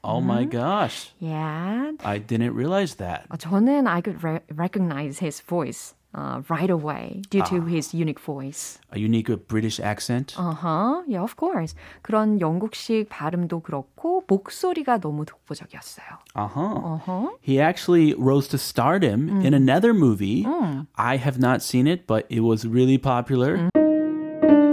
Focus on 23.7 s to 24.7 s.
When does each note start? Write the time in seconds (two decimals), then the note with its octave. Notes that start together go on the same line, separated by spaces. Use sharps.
23.75 D#4
24.42 D#4
24.49 D4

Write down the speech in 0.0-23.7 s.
Oh my gosh. Yeah. I didn't realize that. 어, 저는 I could re- recognize his voice uh, right away due to his unique voice. A unique British accent. Uh-huh. Yeah, of course. 그런 영국식 발음도 그렇고 목소리가 너무 독보적이었어요. Uh-huh. Uh-huh. He actually rose to stardom in another movie. I have not seen it, but it was really popular,